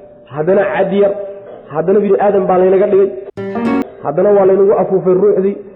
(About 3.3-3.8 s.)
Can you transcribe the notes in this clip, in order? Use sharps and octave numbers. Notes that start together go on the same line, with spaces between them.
G3
A#3
C#4 F#4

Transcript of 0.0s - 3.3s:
Haddana cad yar. Haddana bini aadan baa laynaga dhigay.